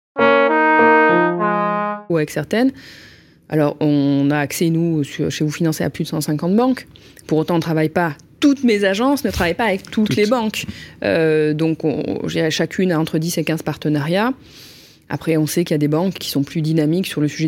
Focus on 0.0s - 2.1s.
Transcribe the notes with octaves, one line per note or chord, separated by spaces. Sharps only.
A#3 C#4
D#4
A#3
F3
G#3